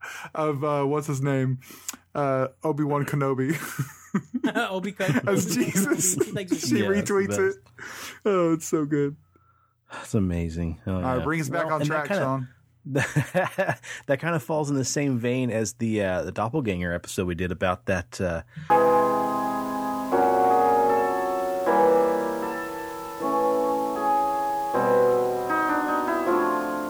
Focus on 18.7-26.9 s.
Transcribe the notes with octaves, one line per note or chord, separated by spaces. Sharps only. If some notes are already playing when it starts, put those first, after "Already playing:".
Already playing: C3 E3 G#3 G#4
A#2 F#3 A#3 C#4 F#4
G#4
A4
E3 G3 A#3
A4
E3 A3 C#4
G#4
B2 G3 C4
D#4
D4
D#4
E4
F3 A3 D4 F4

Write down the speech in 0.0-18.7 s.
of uh, what's his name, uh, Obi Wan Kenobi, Obi Wan as Jesus, she Yeah, retweets it. Oh, it's so good. That's amazing. Oh, All right, bring us back Well, on track, kinda- Sean. that kind of falls in the same vein as the uh, the doppelganger episode we did about that uh,